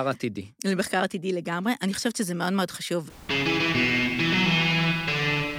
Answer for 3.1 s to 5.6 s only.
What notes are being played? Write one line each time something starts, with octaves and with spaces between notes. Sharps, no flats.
C#3
E3
E3
B2
E3
F#3
E3
D3